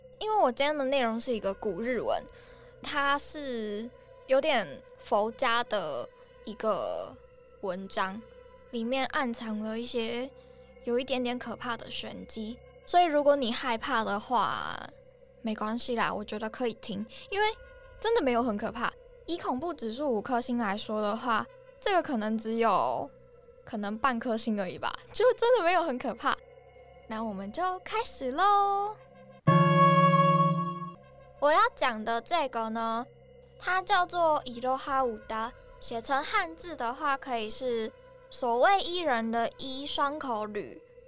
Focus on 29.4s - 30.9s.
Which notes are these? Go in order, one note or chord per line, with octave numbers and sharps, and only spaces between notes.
D#3 F3 C#5 C#6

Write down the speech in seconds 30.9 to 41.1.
我要讲的这个呢，它叫做伊洛哈武达，写成汉字的话，可以是所谓伊人的伊，双口吕，